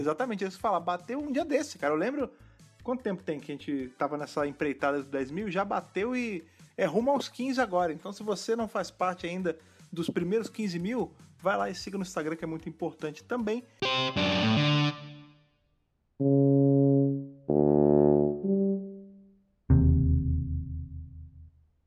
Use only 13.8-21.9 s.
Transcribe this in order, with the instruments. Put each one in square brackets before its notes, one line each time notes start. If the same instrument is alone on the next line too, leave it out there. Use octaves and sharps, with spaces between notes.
[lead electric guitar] G4 C5
F#2 D4
A2
D3
[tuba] C#3
D2
G3
[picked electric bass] E1 D#2 C3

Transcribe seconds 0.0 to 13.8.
Exatamente, isso fala, bateu um dia desse, cara. Eu lembro. Quanto tempo tem que a gente tava nessa empreitada dos 10 mil? Já bateu e é rumo aos 15 agora. Então, se você não faz parte ainda dos primeiros 15 mil, vai lá e siga no Instagram, que é muito importante também.